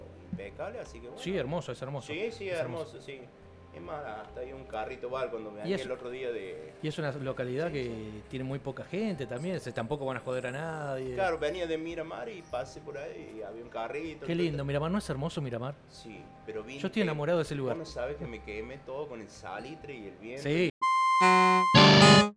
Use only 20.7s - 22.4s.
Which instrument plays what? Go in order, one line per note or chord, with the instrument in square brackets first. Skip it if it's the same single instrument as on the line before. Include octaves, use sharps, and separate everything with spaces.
[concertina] C6
[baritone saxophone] F#3
[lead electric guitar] D2 G3 [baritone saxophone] D4 [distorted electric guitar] C#5 D5
[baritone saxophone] G#3